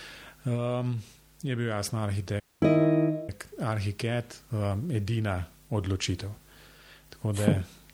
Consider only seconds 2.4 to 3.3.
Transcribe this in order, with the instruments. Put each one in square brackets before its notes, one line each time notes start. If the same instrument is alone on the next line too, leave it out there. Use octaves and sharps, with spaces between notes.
[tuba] D#3 [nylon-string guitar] E4 D#5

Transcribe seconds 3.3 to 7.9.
arhitekt um, edina odločitev. Tako da